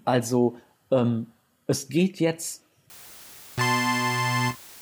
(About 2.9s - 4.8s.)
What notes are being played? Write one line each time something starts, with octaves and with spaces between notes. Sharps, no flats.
B2 A5 C6